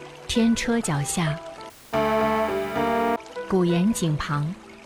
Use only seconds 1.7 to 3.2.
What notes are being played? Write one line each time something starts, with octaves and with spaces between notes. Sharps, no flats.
D2 A3
D2
G3
D2 A#3